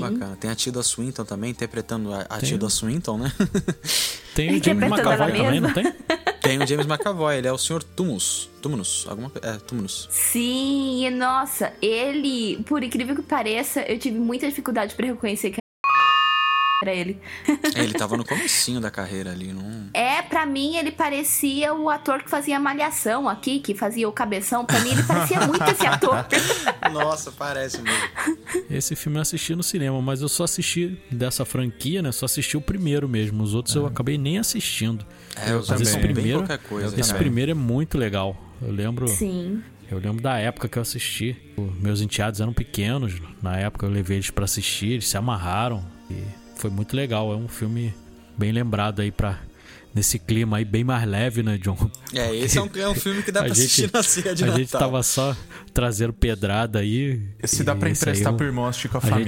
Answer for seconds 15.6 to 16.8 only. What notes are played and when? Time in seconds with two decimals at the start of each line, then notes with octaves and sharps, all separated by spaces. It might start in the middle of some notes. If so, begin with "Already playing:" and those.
15.84 C#6
15.89 D#6
15.95 A6
16.00 D#6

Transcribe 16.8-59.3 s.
era ele. É, ele tava no comecinho da carreira ali, não... É, pra mim ele parecia o ator que fazia malhação aqui, que fazia o cabeção. Pra mim ele parecia muito esse ator. Nossa, parece mesmo. Esse filme eu assisti no cinema, mas eu só assisti dessa franquia, né? Só assisti o primeiro mesmo. Os outros eu acabei nem assistindo. É, eu Mas também. esse primeiro, qualquer coisa. esse também. primeiro é muito legal. Eu lembro, Sim. Eu lembro da época que eu assisti. Meus enteados eram pequenos. Na época eu levei eles pra assistir, eles se amarraram e foi muito legal. É um filme bem lembrado aí para nesse clima aí bem mais leve, né, John? É, esse é um, é um filme que dá A pra gente- assistir na ceia de a Natal. gente tava só trazendo pedrada aí. Se dá pra esse aí emprestar eu- pro irmão assistir com a, a gente-